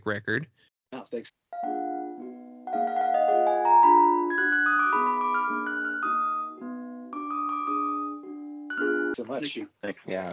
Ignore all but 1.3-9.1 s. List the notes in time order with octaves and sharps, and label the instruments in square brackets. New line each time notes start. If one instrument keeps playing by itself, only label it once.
[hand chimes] F5
A#3 D4 F4 G#4 F#5
B3 D#4 F#4
F#5
A#3 D#4 G#4 F5
F5
F#5
F5
D#5
A#3 F4 G#4 F#5
G#5
A#5
D4 F4 G#4 B5
G#6
D4 F#4 F#6
F#6
D#6
D6
B3 D#4 G#4 B5
B5
D6
F6
A#3 D4 G#4
F#6
F6
A#3 D#4 F#4 D#6
B3 D#4 F#4
D4 F#4 D6
D#6
D6
D4 G#4 D#6
D4 F#4
F#6
B3 D4 F4 G#4 F6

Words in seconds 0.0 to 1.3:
record. Oh, thanks